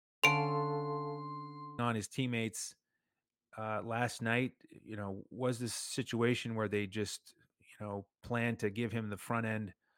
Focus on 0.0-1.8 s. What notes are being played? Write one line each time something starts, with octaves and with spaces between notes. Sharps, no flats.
D3 C#4 A4 F5 A5 C6 D7 F7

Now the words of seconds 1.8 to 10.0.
on his teammates uh, last night. You know, was this situation where they just, you know, planned to give him the front end